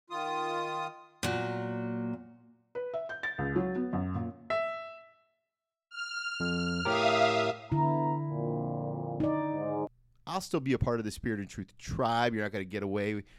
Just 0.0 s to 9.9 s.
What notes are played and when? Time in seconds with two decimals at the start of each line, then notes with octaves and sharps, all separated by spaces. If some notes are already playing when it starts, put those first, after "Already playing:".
0.10 D#3 F4 D#6
1.23 A#2 F#3
2.75 B4
2.94 E5
3.09 G6
3.23 A6
3.38 C#2
3.56 F#3
3.76 B3
3.93 F#2
4.15 A#2
4.50 E5
5.90 F6
6.40 F2
6.85 A2 G4 A#4 E5 F5 D#6
7.72 D3 B3 E4 E5 A#5
8.29 F2 A#2
9.20 D#4 D5
9.54 G#2